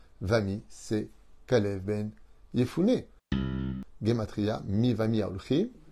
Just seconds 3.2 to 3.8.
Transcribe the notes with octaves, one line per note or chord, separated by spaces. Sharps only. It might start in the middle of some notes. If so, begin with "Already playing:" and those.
C2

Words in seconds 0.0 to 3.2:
Vami, c'est Kalev ben Yefune.